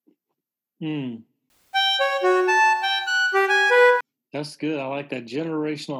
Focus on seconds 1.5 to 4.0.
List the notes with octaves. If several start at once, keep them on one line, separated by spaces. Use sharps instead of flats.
G5
C#5
F#4
A5
G5
F#6
G4
G#5
B4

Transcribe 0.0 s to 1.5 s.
Hmm.